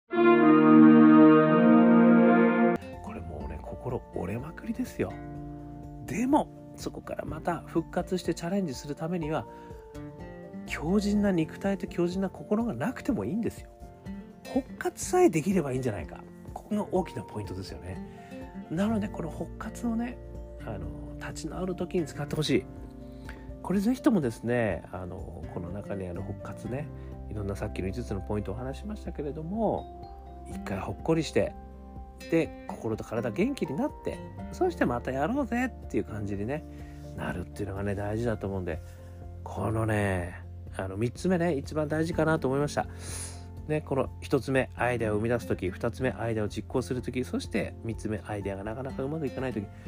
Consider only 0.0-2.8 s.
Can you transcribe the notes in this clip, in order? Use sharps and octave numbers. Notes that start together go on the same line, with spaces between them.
D#3 A#3 F4
D#4
F3 A#3
F4